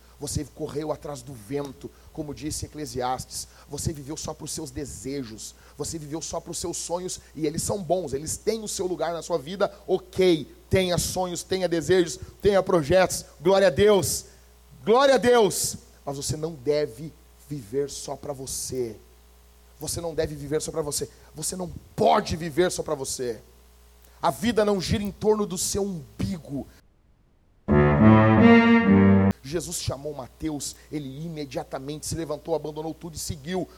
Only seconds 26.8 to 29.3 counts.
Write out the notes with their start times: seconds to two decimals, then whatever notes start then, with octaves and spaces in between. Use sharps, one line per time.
27.69 D2
28.02 A2
28.44 A#3
28.86 G2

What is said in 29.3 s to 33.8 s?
Jesus chamou Mateus, ele imediatamente se levantou, abandonou tudo e seguiu.